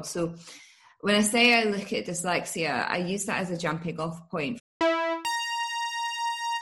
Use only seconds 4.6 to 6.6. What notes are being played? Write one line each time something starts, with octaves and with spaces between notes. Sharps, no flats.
E4
A#5